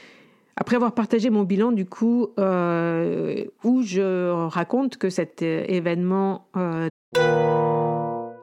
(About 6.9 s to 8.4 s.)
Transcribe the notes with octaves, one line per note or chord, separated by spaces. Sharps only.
A#2 D#3 B4